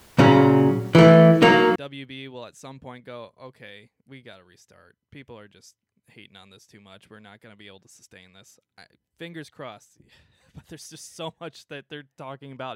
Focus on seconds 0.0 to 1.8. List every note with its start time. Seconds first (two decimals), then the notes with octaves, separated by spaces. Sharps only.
0.19 A#2 C#3 F#3
0.95 E3 A3
1.42 F#3 A#3 D#4